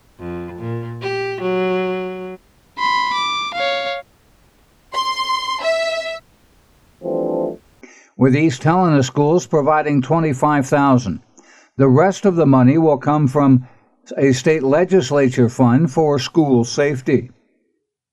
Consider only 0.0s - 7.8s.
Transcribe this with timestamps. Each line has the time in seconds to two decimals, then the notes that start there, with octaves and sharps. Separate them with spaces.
0.19 F2
0.59 A#2
1.01 G4
1.41 F#3
2.79 B5 C6
3.14 D6
3.55 C#5 F5
4.94 C6
5.63 E5
7.04 E3 F3 G3 A3 C4 D4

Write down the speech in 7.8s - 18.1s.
with East Helena schools providing $25,000. The rest of the money will come from a state legislature fund for school safety.